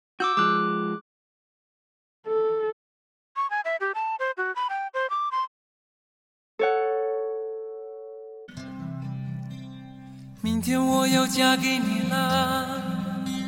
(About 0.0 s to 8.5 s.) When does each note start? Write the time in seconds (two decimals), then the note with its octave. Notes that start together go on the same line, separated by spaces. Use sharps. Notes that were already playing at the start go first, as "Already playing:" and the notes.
0.20 F#4 D6 E6 G6
0.37 F3 G#3 D6 F#6
2.27 A4
3.36 C#6
3.50 G#5
3.65 E5
3.80 G4
3.95 A5
4.19 C5
4.37 F#4
4.56 B5
4.70 G5
4.94 C5
5.10 D6
5.31 C6
6.59 A4 C#5 F#5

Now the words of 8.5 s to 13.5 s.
明天我要嫁给你了，